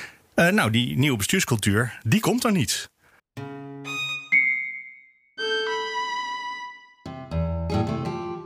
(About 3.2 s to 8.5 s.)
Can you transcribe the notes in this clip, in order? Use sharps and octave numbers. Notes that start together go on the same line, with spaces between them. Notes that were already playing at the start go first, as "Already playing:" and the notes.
C#3
D#6
C7 C#7
A4 G6
B5
C3
E2
A2 G3 G#4
C3 A3
F3 G4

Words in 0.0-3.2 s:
Eh, nou, die nieuwe bestuurscultuur, die komt er niet.